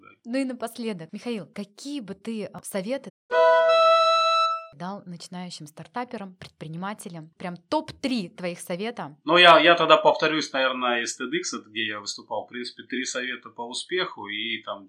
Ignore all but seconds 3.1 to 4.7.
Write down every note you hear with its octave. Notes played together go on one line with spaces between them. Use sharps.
B4 E5
E6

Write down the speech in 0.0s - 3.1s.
Далее. Ну и напоследок, Михаил, какие бы ты а, советы